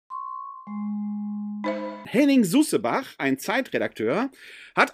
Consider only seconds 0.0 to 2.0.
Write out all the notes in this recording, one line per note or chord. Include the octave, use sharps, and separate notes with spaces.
C6 C#6
G#3
D#4 C5 E5